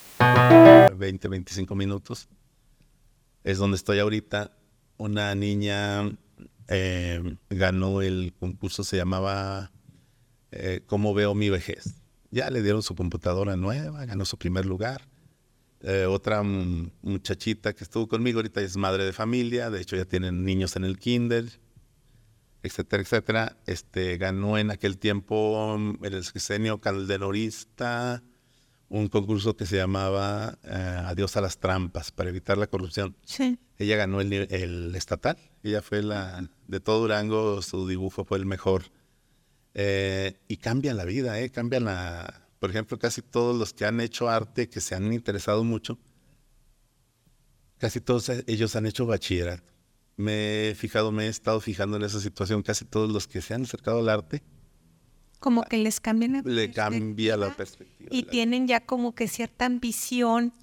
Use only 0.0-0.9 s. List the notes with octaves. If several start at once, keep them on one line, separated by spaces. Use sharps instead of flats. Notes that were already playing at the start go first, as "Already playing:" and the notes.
B2
B2
B3 E4
G3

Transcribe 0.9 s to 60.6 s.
20, 25 minutos. Es donde estoy ahorita. Una niña eh, ganó el concurso, se llamaba eh, Cómo veo mi vejez. Ya le dieron su computadora nueva, ganó su primer lugar. Eh, otra muchachita que estuvo conmigo ahorita es madre de familia, de hecho ya tienen niños en el kinder, etcétera, etcétera. Este, ganó en aquel tiempo en el sexenio calderorista un concurso que se llamaba eh, Adiós a las trampas para evitar la corrupción. Sí. Ella ganó el, el, estatal, ella fue la, de todo Durango, su dibujo fue el mejor. Eh, y cambian la vida, eh, cambian la... Por ejemplo, casi todos los que han hecho arte, que se han interesado mucho, casi todos ellos han hecho bachillerato. Me he fijado, me he estado fijando en esa situación, casi todos los que se han acercado al arte. Como que les cambian la Le cambia la perspectiva. Y tienen ya como que cierta ambición.